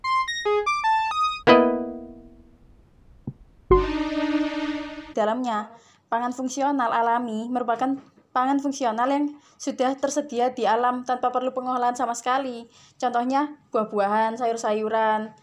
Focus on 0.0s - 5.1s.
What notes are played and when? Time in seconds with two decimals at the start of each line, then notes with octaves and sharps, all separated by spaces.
0.04 C6
0.28 A#6
0.45 G#4
0.66 D6
0.84 A5
1.11 D#6
1.47 A#3 B3 E4 B4 D#5
3.70 G1 D4 D#4 F#4 C6